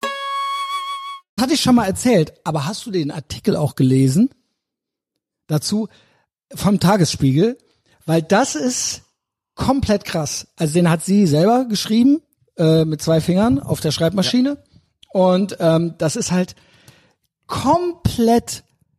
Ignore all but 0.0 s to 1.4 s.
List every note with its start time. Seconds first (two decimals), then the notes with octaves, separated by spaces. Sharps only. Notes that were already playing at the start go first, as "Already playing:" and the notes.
0.03 C#5 C#6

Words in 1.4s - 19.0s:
hatte ich schon mal erzählt. Aber hast du den Artikel auch gelesen? Dazu vom Tagesspiegel, weil das ist komplett krass. Also den hat sie selber geschrieben äh, mit zwei Fingern auf der Schreibmaschine und ähm, das ist halt komplett